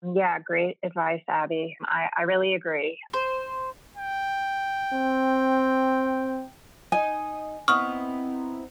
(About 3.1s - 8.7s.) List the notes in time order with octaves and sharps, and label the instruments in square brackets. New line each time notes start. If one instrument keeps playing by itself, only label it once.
[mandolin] C5
[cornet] G5
[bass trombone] C4
[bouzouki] D#4 D#5 [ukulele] G#5 [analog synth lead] D#6
[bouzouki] B3 D#4 E4 [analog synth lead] C4 [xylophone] C#6 D#6 F6